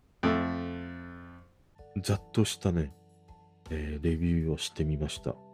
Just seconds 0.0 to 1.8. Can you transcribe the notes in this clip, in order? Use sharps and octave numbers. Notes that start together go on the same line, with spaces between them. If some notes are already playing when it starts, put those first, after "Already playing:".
F2 A3